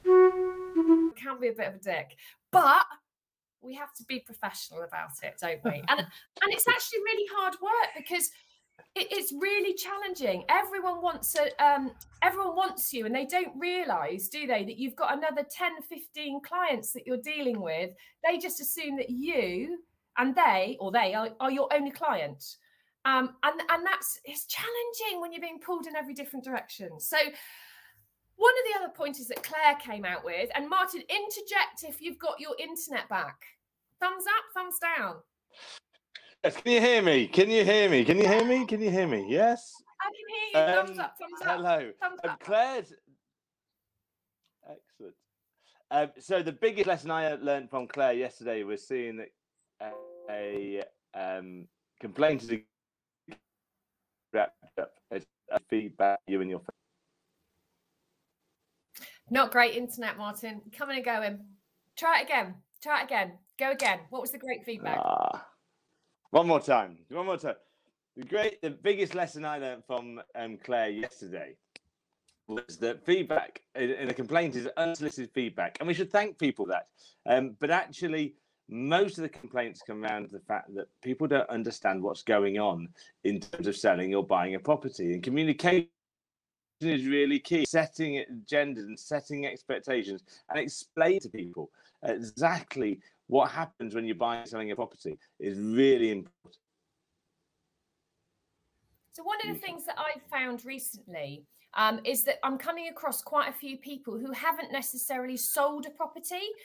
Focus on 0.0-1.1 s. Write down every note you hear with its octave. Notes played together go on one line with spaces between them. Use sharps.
F#4
E4
E4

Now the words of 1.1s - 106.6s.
can be a bit of a dick, but we have to be professional about it, don't we? And and it's actually really hard work because it, it's really challenging. Everyone wants a, um, everyone wants you, and they don't realize, do they, that you've got another 10, 15 clients that you're dealing with. They just assume that you and they or they are, are your only client. Um, and and that's it's challenging when you're being pulled in every different direction. So one of the other pointers that Claire came out with, and Martin, interject if you've got your internet back. Thumbs up, thumbs down. Yes, can you hear me? Can you hear me? Can you hear me? Can you hear me? Yes. I can hear you. Um, thumbs up, thumbs up. Hello. Thumbs um, up. Claire's excellent. Um, so the biggest lesson I learned from Claire yesterday was seeing that uh, a um, complaint is wrapped up as a feedback you and your Not great internet, Martin. Coming and going. Try it again. Try it again. Go again. What was the great feedback? Ah. One more time. One more time. The great, the biggest lesson I learned from um, Claire yesterday was that feedback in a complaint is unsolicited feedback, and we should thank people that. Um, but actually, most of the complaints come around the fact that people don't understand what's going on in terms of selling or buying a property, and communication is really key. Setting agendas and setting expectations, and explain to people exactly what happens when you're buying selling a property is really important. So one of the things that I've found recently um, is that I'm coming across quite a few people who haven't necessarily sold a property.